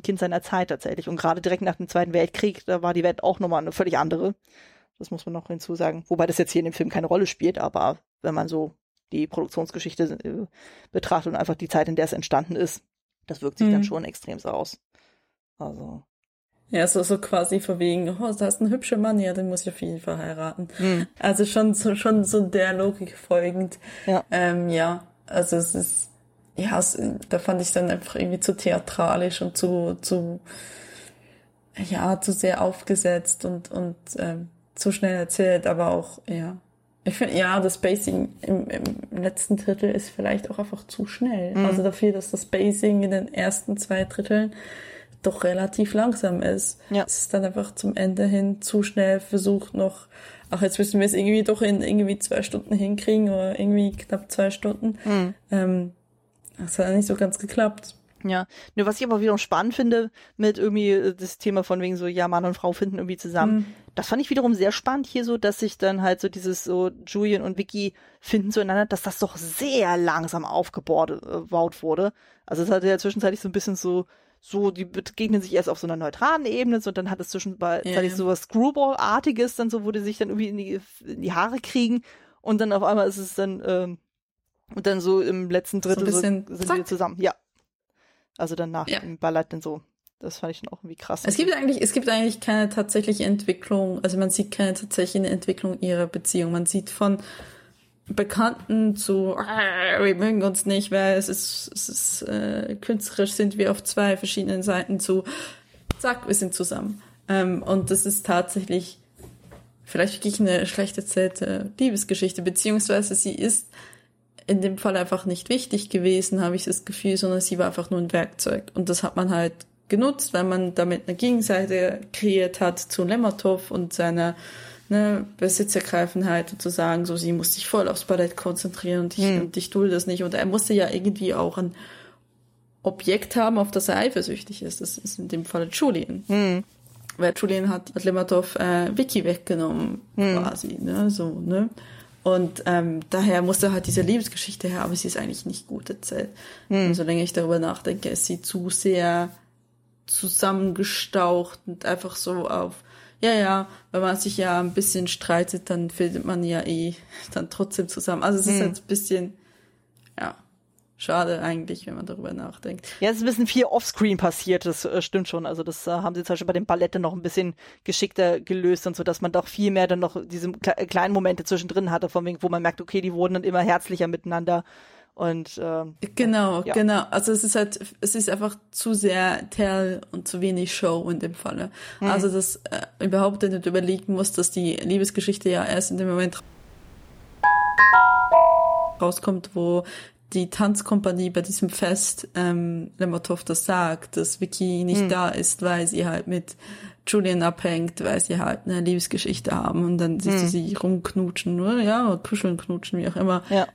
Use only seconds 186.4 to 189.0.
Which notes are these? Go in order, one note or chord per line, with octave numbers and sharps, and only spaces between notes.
G#5 B5 G#6
C6 G#6 A#6
F#5 A#5 B5 F6
E5 F5 A#5 B5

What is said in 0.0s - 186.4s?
Kind seiner Zeit tatsächlich. Und gerade direkt nach dem Zweiten Weltkrieg, da war die Welt auch nochmal eine völlig andere. Das muss man noch hinzusagen. Wobei das jetzt hier in dem Film keine Rolle spielt, aber wenn man so die Produktionsgeschichte äh, betrachtet und einfach die Zeit, in der es entstanden ist, das wirkt sich mhm. dann schon extrem aus. Also. Ja, so, so quasi von wegen, oh, da ist ein hübscher Mann, ja, den muss ich auf jeden Fall heiraten. Mhm. Also schon so, schon so der Logik folgend. Ja. Ähm, ja, also es ist, ja, es, da fand ich dann einfach irgendwie zu theatralisch und zu, zu, ja, zu sehr aufgesetzt und, und ähm, zu schnell erzählt, aber auch, ja, ich finde, ja, das Spacing im, im letzten Drittel ist vielleicht auch einfach zu schnell. Mhm. Also dafür, dass das Spacing in den ersten zwei Dritteln doch relativ langsam ist. Ja. Es ist dann einfach zum Ende hin zu schnell versucht noch, ach, jetzt müssen wir es irgendwie doch in irgendwie zwei Stunden hinkriegen oder irgendwie knapp zwei Stunden. Mhm. Ähm, das hat nicht so ganz geklappt. Ja, nur was ich aber wiederum spannend finde mit irgendwie äh, das Thema von wegen so, ja, Mann und Frau finden irgendwie zusammen. Mhm. Das fand ich wiederum sehr spannend hier so, dass sich dann halt so dieses so Julian und Vicky finden zueinander, dass das doch sehr langsam aufgebaut wurde. Also es hatte ja zwischenzeitlich so ein bisschen so, so, die begegnen sich erst auf so einer neutralen Ebene, so, und dann hat es zwischenzeitlich ja, ja. so was Screwball-artiges, dann so, wo die sich dann irgendwie in die, in die Haare kriegen und dann auf einmal ist es dann, ähm, und dann so im letzten Drittel so, so sind zack. die zusammen. Ja, also dann nach ja. dem Ballett dann so. Das fand ich dann auch irgendwie krass. Es gibt eigentlich, es gibt eigentlich keine tatsächliche Entwicklung, also man sieht keine tatsächliche Entwicklung ihrer Beziehung. Man sieht von Bekannten zu, äh, wir mögen uns nicht, weil es ist, es ist äh, künstlerisch sind wir auf zwei verschiedenen Seiten zu, zack, wir sind zusammen. Ähm, und das ist tatsächlich vielleicht wirklich eine schlecht erzählte Liebesgeschichte, beziehungsweise sie ist in dem Fall einfach nicht wichtig gewesen, habe ich das Gefühl, sondern sie war einfach nur ein Werkzeug. Und das hat man halt genutzt, weil man damit eine Gegenseite kreiert hat zu Lemmertov und seiner ne, Besitzergreifenheit und zu sagen, so sie muss sich voll aufs Ballett konzentrieren und ich, hm. und ich tue das nicht. Und er musste ja irgendwie auch ein Objekt haben, auf das er eifersüchtig ist. Das ist in dem Fall Julian. Hm. Weil Julian hat, hat Lemmertov äh, Vicky weggenommen, hm. quasi, ne, so, ne. Und ähm, daher musste halt diese Lebensgeschichte her, aber sie ist eigentlich nicht gut erzählt. Hm. Und solange ich darüber nachdenke, ist sie zu sehr zusammengestaucht und einfach so auf, ja, ja, wenn man sich ja ein bisschen streitet, dann findet man ja eh dann trotzdem zusammen. Also es hm. ist halt ein bisschen, ja, Schade eigentlich, wenn man darüber nachdenkt. Ja, es ist ein bisschen viel Offscreen passiert, das äh, stimmt schon. Also das äh, haben sie zum Beispiel bei den Ballette noch ein bisschen geschickter gelöst und so, dass man doch viel mehr dann noch diese kle kleinen Momente zwischendrin hatte, von wegen, wo man merkt, okay, die wurden dann immer herzlicher miteinander. Und äh, genau, ja. genau. Also es ist halt, es ist einfach zu sehr Tell und zu wenig Show in dem Falle. Mhm. Also dass äh, überhaupt nicht überlegen muss, dass die Liebesgeschichte ja erst in dem Moment